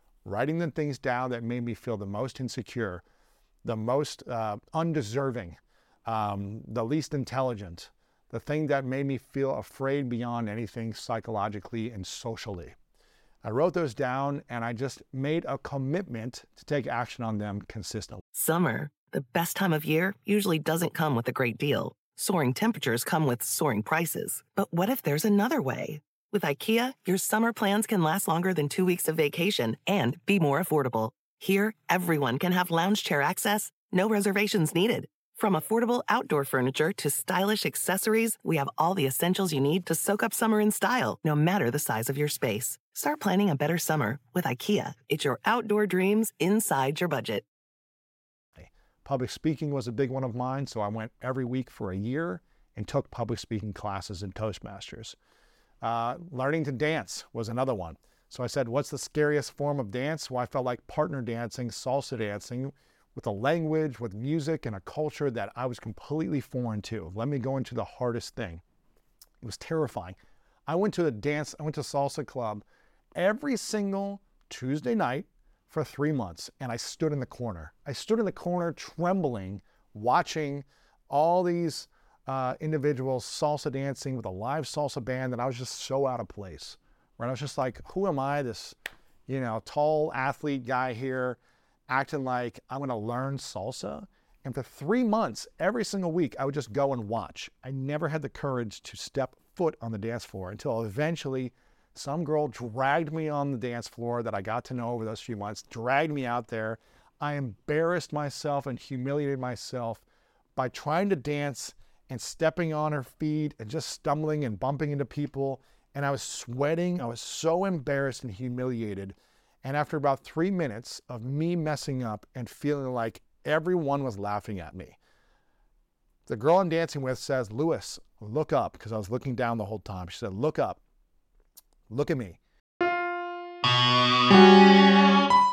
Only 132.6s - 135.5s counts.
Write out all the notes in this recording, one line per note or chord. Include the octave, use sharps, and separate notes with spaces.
F4
B2
G3 C#4 F#4
B5